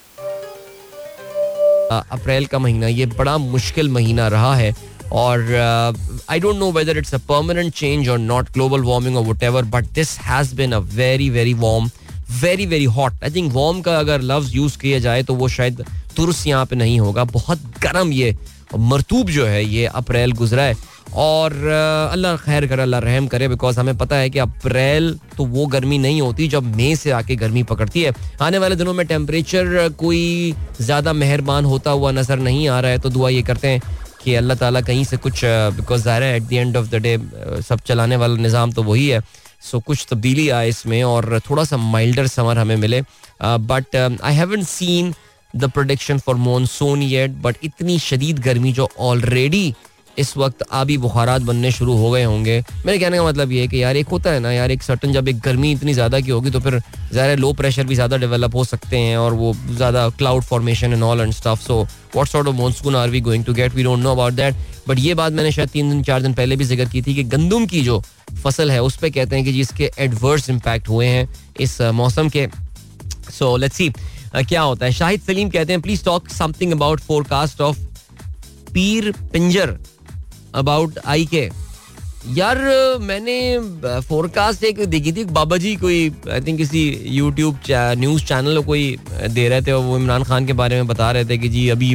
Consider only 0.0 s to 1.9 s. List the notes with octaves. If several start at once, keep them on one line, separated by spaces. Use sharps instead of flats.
C3 D#3 G3 D5
A#4
G#4
A#4
A#4
G#4
D4
D#4
C3 G3 C5
D5
D#5
D5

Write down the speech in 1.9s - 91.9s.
अप्रैल का महीना ये बड़ा मुश्किल महीना रहा है। और I don't know whether it's a permanent change और नॉट ग्लोबल वार्मिंग और whatever but this has been a very very warm very very hot I think warm का अगर लफ्ज यूज़ किया जाए तो वो शायद तुरस यहाँ पे नहीं होगा। बहुत गर्म ये मरतूब जो है ये अप्रैल गुजरा है। और अल्लाह खैर करे, अल्लाह रहम करे बिकॉज़ हमें पता है कि अप्रैल तो वो गर्मी नहीं होती जब मई से आके गर्मी पकड़ती है। आने वाले दिनों में टेम्परेचर कोई ज़्यादा मेहरबान होता हुआ नज़र नहीं आ रहा है तो दुआ ये करते हैं कि अल्लाह ताला कहीं से कुछ बिकॉज़ ज़ाहिर है at the end of the day सब चलाने वाला निज़ाम तो वही है। सो कुछ तब्दीली आए इसमें और थोड़ा सा माइल्डर समर हमें मिले। But I haven't seen the prediction for monsoon yet but इतनी शदीद गर्मी जो ऑलरेडी इस वक्त आबी बुखारात बनने शुरू हो गए होंगे। मेरे कहने का मतलब ये है कि यार एक होता है ना यार, एक सर्टन जब एक गर्मी इतनी ज़्यादा की होगी तो फिर ज़्यादा लो प्रेशर भी ज़्यादा डेवलप हो सकते हैं और वो ज़्यादा cloud formation and all and stuff so what sort of monsoon are we going to get we don't know about that but ये बात मैंने शायद तीन दिन, चार दिन पहले भी ज़िक्र की थी कि गंदुम की जो फ़सल है, उस पर कहते हैं कि जिसके एडवर्स इम्पैक्ट हुए हैं इस मौसम के। सो लेट्स सी क्या होता है? शाहिद सलीम कहते हैं please talk something about forecast of Pir Panjal about आई के यार, मैंने फोरकास्ट एक देखी थी, बाबा जी कोई आई थिंक किसी यूट्यूब न्यूज़ चैनल कोई दे रहे थे वो इमरान खान के बारे में बता रहे थे कि जी अभी